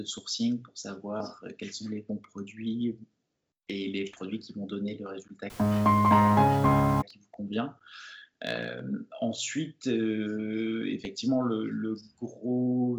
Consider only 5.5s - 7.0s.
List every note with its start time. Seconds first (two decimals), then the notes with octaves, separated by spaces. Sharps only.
5.60 G#2
5.86 G#2 C6
6.05 C6
6.11 G#2 A#5
6.37 C#3 G#5
6.64 C#2 C6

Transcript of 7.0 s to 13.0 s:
qui vous convient. ensuite, effectivement, le, gros